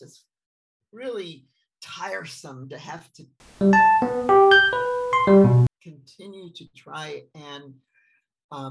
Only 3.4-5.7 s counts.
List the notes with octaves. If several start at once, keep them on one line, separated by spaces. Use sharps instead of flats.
G3
A5
B3
G4
G6
B4
C6
G3
B2